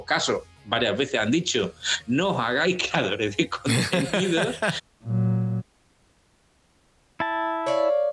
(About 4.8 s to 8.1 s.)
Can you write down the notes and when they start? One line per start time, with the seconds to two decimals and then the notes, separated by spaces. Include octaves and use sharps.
5.04 A#2 F#3
7.20 E4 A5
7.66 C#5 D5 F5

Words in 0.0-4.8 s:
casos varias veces han dicho, no os hagáis creadores de contenidos,